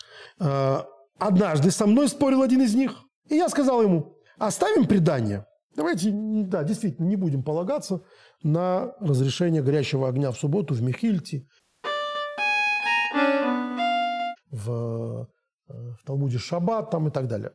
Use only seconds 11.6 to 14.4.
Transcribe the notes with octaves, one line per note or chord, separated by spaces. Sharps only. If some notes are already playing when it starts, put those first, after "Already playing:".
D5
G#5
G#5 A#5
C#4 D4
B3
F5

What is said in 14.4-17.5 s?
в, э, в Талмуде Шаббат там и так далее.